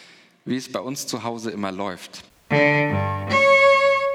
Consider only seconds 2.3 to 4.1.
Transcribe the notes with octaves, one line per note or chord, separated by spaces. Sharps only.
D3
G2
C#5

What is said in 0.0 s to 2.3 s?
wie es bei uns zu Hause immer läuft.